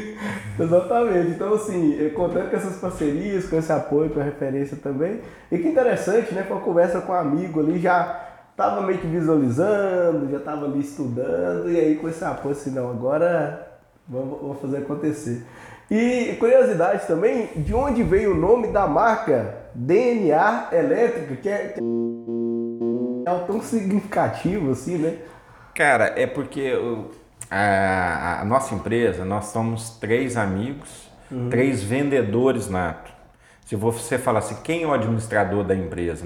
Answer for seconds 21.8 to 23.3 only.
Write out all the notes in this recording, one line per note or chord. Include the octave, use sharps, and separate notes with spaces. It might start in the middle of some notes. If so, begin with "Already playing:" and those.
Already playing: A#2
A#2
A#2
B2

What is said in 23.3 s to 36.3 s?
é tão significativo assim, né? Cara, é porque a, a nossa empresa, nós somos três amigos, uhum. três vendedores nato. Se você falar assim, quem é o administrador da empresa?